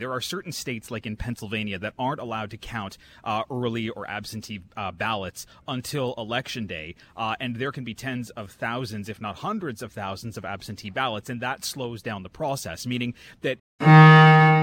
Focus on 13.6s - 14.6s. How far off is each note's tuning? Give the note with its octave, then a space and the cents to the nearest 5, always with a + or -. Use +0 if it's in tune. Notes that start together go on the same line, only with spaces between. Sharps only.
D#3 +10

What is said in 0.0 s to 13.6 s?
There are certain states, like in Pennsylvania, that aren't allowed to count uh, early or absentee uh, ballots until election day, uh, and there can be tens of thousands, if not hundreds of thousands, of absentee ballots, and that slows down the process, meaning that